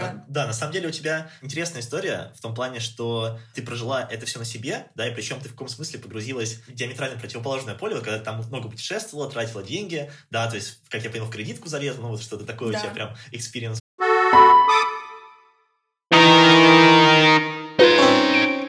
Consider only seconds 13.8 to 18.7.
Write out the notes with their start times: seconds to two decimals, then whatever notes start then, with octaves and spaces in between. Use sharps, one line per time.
14.01 F#4 A4
14.33 B5
14.69 A4 D6 D#6
16.13 D#3 E3 A#4
17.79 D#4 F4 B4 C6
17.98 C4 C#4
18.34 D7